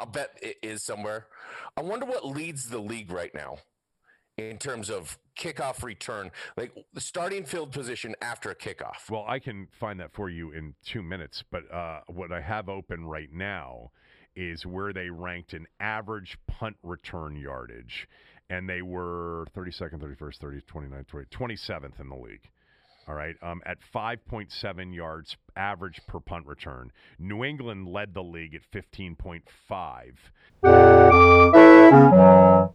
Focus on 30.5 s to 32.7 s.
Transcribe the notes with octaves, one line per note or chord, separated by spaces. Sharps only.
F2 A#2 G4 F#5
F2 D6
E4 A4 B4 C#5 E5
C#3 B3 C#4
F#2 E3 F#3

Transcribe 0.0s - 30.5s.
I'll bet it is somewhere. I wonder what leads the league right now in terms of kickoff return, like the starting field position after a kickoff. Well, I can find that for you in two minutes, but uh, what I have open right now is where they ranked an average punt return yardage, and they were 32nd, 31st, 30th, 29th, 20, 27th in the league. All right, um, at 5.7 yards average per punt return. New England led the league at 15.5.